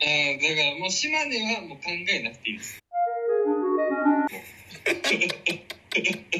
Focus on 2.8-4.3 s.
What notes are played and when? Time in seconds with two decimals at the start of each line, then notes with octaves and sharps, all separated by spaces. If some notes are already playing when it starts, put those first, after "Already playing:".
2.93 F5
3.06 A#4
3.28 G#4
3.46 D4
3.60 F#4
3.77 D#5
3.90 C#4
4.04 D4